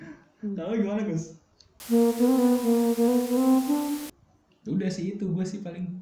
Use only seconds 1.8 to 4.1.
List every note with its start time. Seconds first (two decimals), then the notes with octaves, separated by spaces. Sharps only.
1.90 A#3
2.19 B3
2.28 C4
2.38 B3
2.63 A#3
2.97 A#3
3.08 B3
3.29 B3
3.37 C4
3.67 D4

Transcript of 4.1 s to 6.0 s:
Udah sih itu gue sih paling.